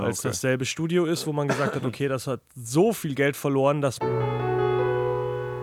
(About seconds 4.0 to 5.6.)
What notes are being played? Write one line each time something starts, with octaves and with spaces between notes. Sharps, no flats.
B1 B2 F#3 A4
G#4
F#4
G#4
B4